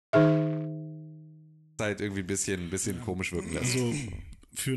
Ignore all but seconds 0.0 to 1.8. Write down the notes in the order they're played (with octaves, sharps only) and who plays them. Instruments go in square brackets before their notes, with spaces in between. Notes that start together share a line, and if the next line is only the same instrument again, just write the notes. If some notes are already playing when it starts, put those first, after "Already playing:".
[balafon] D#3 D#4 G#4 E5